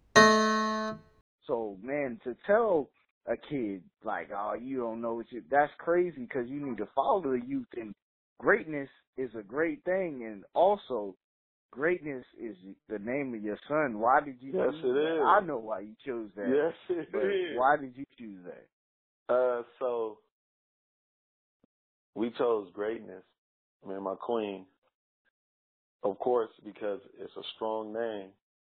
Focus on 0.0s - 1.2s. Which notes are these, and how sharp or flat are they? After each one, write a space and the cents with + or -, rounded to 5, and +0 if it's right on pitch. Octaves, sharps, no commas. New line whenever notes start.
A3 -20 D#5 +0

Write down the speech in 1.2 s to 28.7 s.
So man, to tell a kid like, oh, you don't know what you, that's crazy because you need to follow the youth and greatness is a great thing and also greatness is the name of your son. Why did you Yes, choose it that? is. I know why you chose that. Yes, it but is. why did you choose that? Uh, so we chose greatness. I mean, my queen, of course, because it's a strong name,